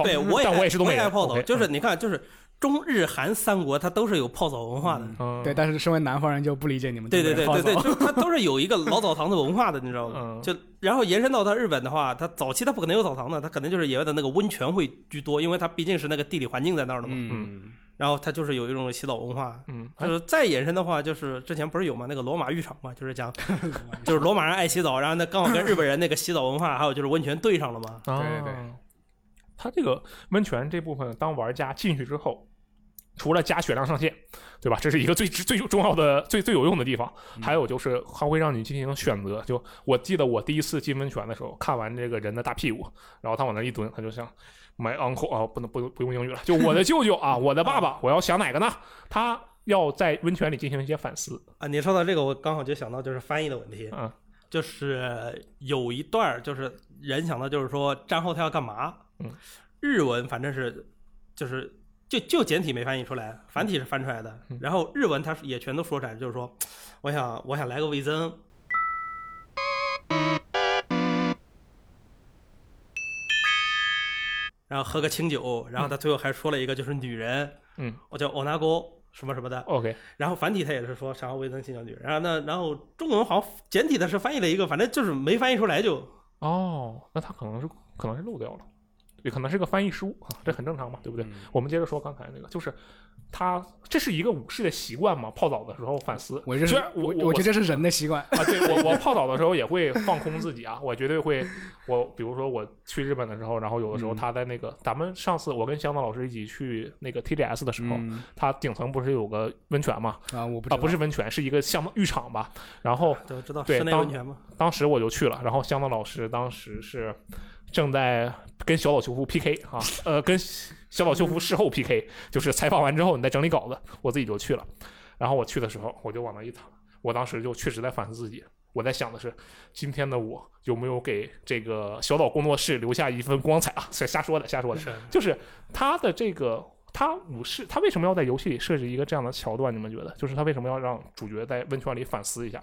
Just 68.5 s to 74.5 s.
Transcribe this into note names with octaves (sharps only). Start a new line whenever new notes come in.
E6 B6
C#5 C6 D#6
D#3 D#4 E4 C#5 B5
G4 B4 D5 F5 F#5 G#5
F3 B3 D4
E7
A6 D#7 E7 G7
D#6 G#6 B6 C#7 D#7 G7